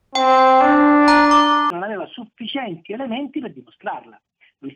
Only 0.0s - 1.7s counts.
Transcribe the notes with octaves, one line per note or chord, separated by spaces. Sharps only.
C4 G5
D4
A#5
D6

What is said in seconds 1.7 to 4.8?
non aveva sufficienti elementi per dimostrarla. Lui